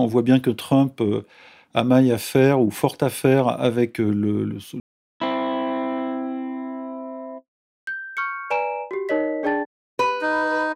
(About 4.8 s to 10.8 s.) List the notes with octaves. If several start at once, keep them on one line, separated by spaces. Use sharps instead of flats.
C4 E4
G6
C#6 F6 G6 C#7
B4 D5 G#5 A#5 D7 E7
F#4 G4
D#4 A#4 C#5 D#5 B6
D4 G#4 D5 G5 A5 A6
B4
D#4